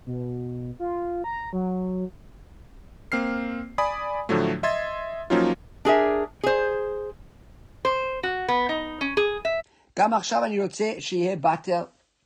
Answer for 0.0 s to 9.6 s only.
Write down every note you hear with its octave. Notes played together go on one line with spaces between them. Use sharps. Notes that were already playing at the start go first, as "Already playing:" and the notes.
B2
F4
A#5
F#3
A#3 C4 F6 C7
D5 G#5 B5 D#6
A2 D3 F3 F#3 A3
D#5 E5 C6 G#6 A6
F3 F#3 A#3 C#4 D#4 F4
D4 G#4 A#4 E5
G#4 C5
C5
F#4
B3
D#4
C#4
G#4
E5